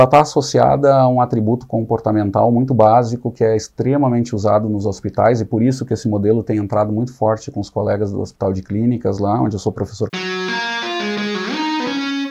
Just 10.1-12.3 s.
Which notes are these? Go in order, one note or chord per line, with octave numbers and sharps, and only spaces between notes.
F#3
A#3
F4
G#3
G#3
F#3
D#4
B3
C#4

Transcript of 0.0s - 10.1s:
está associada a um atributo comportamental muito básico que é extremamente usado nos hospitais e por isso que esse modelo tem entrado muito forte com os colegas do Hospital de Clínicas lá, onde eu sou professor